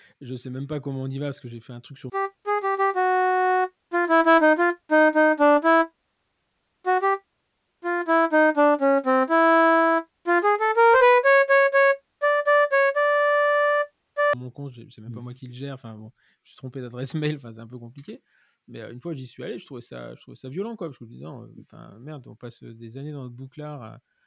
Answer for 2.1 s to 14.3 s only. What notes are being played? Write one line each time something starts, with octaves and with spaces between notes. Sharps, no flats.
G4
G#4
G4
G4
F#4
F4
E4
E4
D#4
F4
D#4
D#4
D4
E4
F#4
G4
F4
E4
D#4
D4
C#4
C4
E4
F4
G#4
A4
A#4
C5
B4
C#5
C#5
C#5
D5
D5
C#5
D5
D5